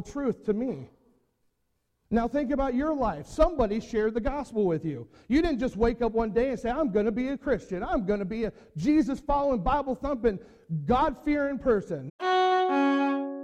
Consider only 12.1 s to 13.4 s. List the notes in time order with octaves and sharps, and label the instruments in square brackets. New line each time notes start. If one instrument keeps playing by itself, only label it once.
[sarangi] F#4
C#4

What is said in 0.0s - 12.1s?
truth to me. Now think about your life. Somebody shared the gospel with you. You didn't just wake up one day and say, I'm going to be a Christian. I'm going to be a Jesus following, Bible thumping, God fearing person.